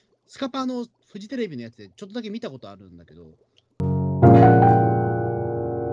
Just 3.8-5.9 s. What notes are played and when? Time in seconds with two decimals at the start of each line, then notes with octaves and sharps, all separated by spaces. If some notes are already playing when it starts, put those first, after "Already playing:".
Already playing: F#2 C#3
4.22 A#2 F3 G#3 C#4 F5
4.42 F#5
4.62 G5